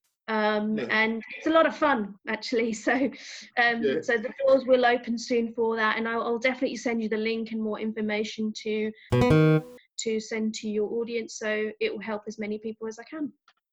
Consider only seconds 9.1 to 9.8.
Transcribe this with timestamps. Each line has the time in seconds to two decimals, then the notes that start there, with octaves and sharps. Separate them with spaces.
9.12 B2
9.21 B3
9.30 D#3